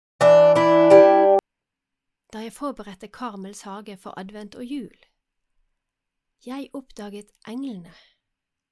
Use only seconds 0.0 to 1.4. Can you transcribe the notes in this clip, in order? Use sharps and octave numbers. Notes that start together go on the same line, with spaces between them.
E3 D4
D4 E4
G3 E4